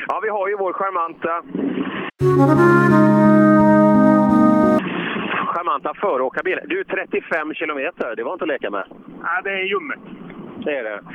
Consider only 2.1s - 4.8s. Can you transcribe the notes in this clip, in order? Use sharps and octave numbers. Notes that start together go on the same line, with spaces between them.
C#3 F#4
C#4
D#4
G#3 F4
G#3 D#4
G#3
G#3
C4
A#3 D#4
F#4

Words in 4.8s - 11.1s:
charmanta föråkarbil. Du, 35 kilometer, det var inte att leka med. Ja, det är ljummet. Det är det.